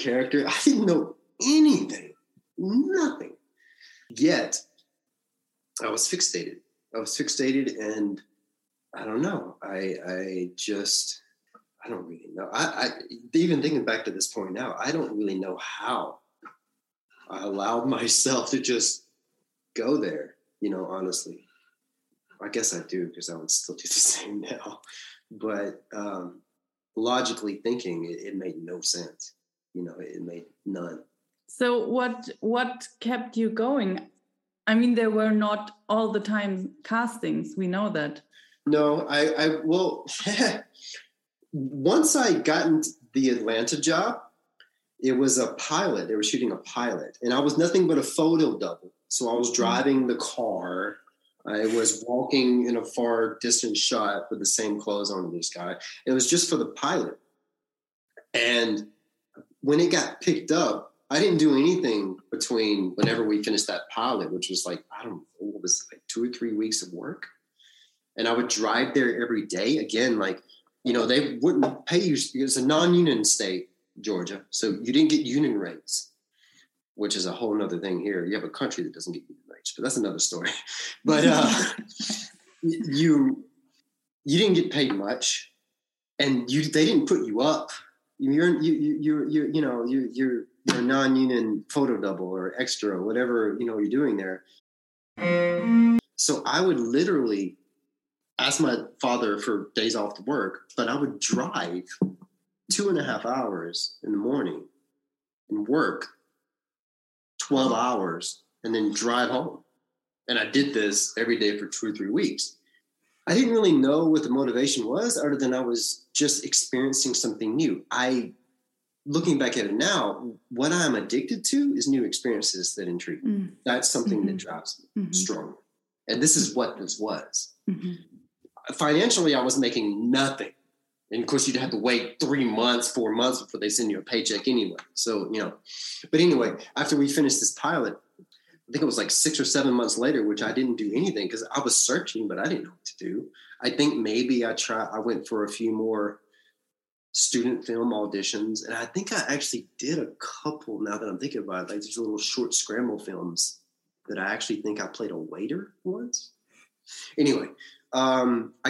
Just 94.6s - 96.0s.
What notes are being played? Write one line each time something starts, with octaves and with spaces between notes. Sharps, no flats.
F3
A#3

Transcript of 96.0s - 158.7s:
So I would literally ask my father for days off to work, but I would drive two and a half hours in the morning and work 12 hours and then drive home. And I did this every day for two or three weeks. I didn't really know what the motivation was other than I was just experiencing something new. I looking back at it now, what I'm addicted to is new experiences that intrigue me. Mm. That's something that Mhm. drives me Mhm. strongly. And this is what this was. Mhm. Financially, I was making nothing. And of course, you'd have to wait three months, four months before they send you a paycheck anyway. So, you know, but anyway, after we finished this pilot, I think it was like six or seven months later, which I didn't do anything because I was searching, but I didn't know what to do. I think maybe I tried, I went for a few more student film auditions. And I think I actually did a couple now that I'm thinking about it, like these little short scramble films that I actually think I played a waiter once. Anyway, um, I